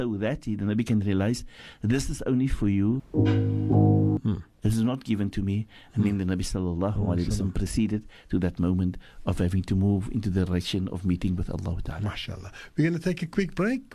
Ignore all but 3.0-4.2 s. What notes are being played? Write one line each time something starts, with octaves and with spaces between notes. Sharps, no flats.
G#1 G#2 D#3
G#1 G#2 D#3